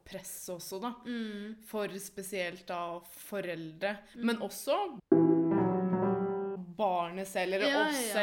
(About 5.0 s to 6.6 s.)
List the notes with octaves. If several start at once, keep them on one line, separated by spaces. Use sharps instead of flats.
E3
G3
F#3
F#3
G3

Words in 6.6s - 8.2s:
barnet selv, eller Ja, oss, ja, ja.